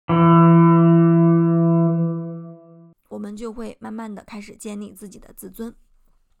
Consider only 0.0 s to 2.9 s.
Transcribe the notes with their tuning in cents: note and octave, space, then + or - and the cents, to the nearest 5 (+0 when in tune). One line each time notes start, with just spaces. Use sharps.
E3 +25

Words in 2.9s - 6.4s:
我们就会慢慢的开始建立自己的自尊。